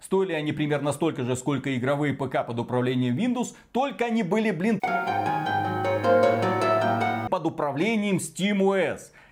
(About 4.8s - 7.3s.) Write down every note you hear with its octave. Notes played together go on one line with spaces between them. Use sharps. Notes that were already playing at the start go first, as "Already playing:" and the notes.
F#5
F#3 F5
G#2 G5
D#3 G#5
G#2 G5
F#3
G#2 C#5
A#3 C5
A2 C#5
F#3 D5
A2 E5
A#3 G5
A2 F#5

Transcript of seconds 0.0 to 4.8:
Стоили они примерно столько же, сколько игровые ПК под управлением Windows, только они были, блин,